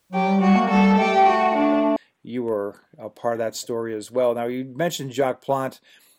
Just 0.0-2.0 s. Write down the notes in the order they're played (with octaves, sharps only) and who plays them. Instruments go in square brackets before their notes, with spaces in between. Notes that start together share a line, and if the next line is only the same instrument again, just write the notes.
[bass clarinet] F#3 [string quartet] G4
[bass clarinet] G3
[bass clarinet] G3 [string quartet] F#4
[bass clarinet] A#3
[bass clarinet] G3 [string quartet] A4
[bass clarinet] A3 [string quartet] G4
[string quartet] F#4
D4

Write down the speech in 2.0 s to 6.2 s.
you were a part of that story as well. Now you mentioned Jacques Plante.